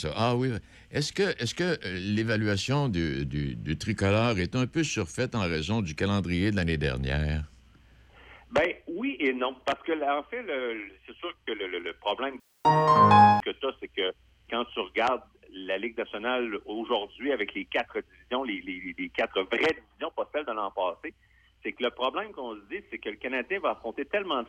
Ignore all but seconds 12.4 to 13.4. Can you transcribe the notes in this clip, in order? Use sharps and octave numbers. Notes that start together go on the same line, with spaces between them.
D#3 A#5
C6
G#2
G#5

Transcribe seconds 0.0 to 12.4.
Ça. Ah oui. Est-ce que, est-ce que euh, l'évaluation du, du, du tricolore est un peu surfaite en raison du calendrier de l'année dernière? Ben oui et non, parce que en fait, le- c'est sûr que le, le- problème